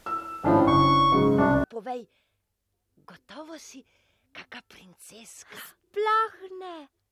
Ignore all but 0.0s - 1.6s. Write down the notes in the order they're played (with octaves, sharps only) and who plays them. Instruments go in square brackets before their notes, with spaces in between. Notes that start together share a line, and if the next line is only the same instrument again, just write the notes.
[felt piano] E6
[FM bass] G#1 [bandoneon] A2 F3 [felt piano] C#4 D4 E4
[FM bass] F#1 [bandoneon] C#6
[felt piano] G#2 C#3 F#3
[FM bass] C2 [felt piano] F#2 [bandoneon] D4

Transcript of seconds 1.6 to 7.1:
povej, gotovo si kakšna princeska. Sploh ne,